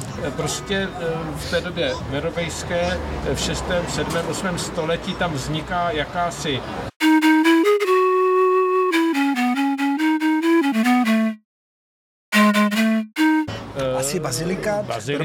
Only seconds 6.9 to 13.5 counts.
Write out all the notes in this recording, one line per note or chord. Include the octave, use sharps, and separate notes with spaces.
D#4
D#4
E4
G#4
G#4
F#4
E4
C#4
B3
C#4
C#4
D#4
D#4
E4
C#4
A3
B3
A3
G#3
G#3
G#3
A3
D#4